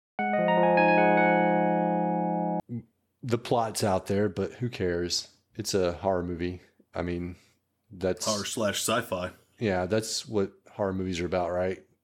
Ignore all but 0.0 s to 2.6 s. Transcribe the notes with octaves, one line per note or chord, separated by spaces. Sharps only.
G#3 F#5
D#5
F3
A#5
F3
G#5
D#4 G#5
G#5
G#3 F#5
F3 F#5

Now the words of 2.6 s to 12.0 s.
the plot's out there, but who cares? It's a horror movie. I mean, that's Horror slash sci-fi. yeah, that's what horror movies are about, right?